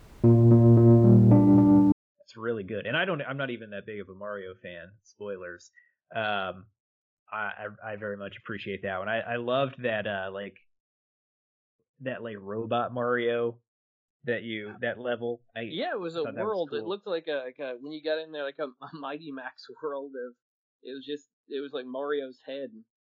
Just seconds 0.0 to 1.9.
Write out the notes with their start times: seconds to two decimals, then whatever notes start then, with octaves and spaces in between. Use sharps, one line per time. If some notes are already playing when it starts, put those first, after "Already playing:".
0.24 A#2
0.51 A#2
0.77 A#2
1.04 G3
1.31 D4
1.58 D4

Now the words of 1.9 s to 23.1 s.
it's really good. And I don't. I'm not even that big of a Mario fan. Spoilers. Um, I I, I very much appreciate that one. I I loved that uh like that like robot Mario that you that level. I, Yeah, it was a that was world. It looked like a, like a when you got in there like a, a Mighty Max world of it was just it was like Mario's head